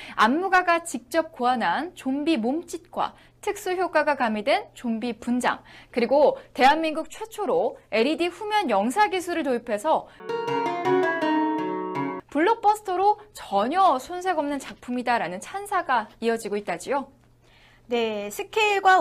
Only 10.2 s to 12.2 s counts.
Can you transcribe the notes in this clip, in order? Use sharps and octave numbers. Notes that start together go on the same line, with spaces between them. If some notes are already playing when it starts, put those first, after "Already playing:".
Already playing: F#3 A3
A#4
C#3 A#4
F4
C#3 F#4
E4
A3 D#4
F#3
C#3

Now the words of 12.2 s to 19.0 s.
블록버스터로 전혀 손색 없는 작품이다라는 찬사가 이어지고 있다지요. 네, 스케일과